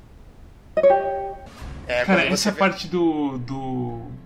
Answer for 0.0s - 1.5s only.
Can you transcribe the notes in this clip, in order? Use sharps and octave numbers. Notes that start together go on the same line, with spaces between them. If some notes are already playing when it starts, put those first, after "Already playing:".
D#5
C#5
G4